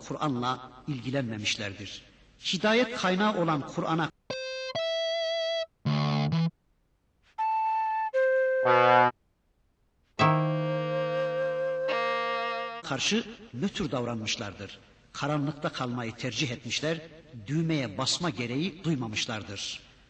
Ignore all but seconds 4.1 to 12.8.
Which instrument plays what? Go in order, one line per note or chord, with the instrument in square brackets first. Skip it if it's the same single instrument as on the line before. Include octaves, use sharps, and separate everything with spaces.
[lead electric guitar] C5
E5
D2
E3
[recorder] A5
C5
[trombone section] B2
[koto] D#3 E4 E5 [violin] A#3 [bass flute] C5
[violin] A#3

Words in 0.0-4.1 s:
Kur'an'la ilgilenmemişlerdir. Hidayet kaynağı olan Kur'an'a